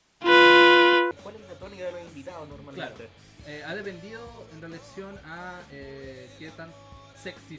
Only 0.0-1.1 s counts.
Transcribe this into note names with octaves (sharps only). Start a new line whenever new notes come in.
F4 B4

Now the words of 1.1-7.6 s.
¿cuál es la tónica de los invitados normalmente? Eh, ha dependido en relación a eh, qué tan sexy